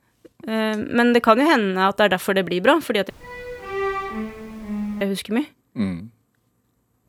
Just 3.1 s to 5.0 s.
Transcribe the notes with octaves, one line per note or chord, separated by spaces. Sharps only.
B4
G4
A3
G#3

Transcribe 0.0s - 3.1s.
Eh, Men det kan jo hende at det er derfor det blir bra, fordi at